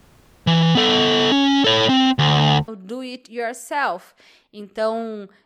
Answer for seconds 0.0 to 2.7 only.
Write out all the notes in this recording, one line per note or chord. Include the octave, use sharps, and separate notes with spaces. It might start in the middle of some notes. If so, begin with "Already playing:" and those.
E3
B3 A4
C#4
A4 C#5
C4
D2